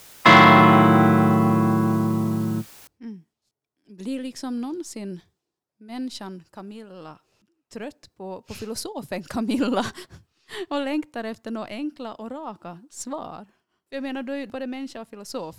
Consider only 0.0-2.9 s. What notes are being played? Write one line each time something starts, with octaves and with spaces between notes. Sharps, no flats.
A2 D#3 F#3 E4 F4